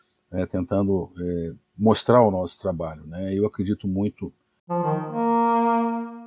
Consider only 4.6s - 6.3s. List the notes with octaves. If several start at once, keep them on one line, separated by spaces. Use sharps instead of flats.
F3
D#3
A#3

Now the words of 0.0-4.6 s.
é, tentando mostrar o nosso trabalho. Né. Eu acredito muito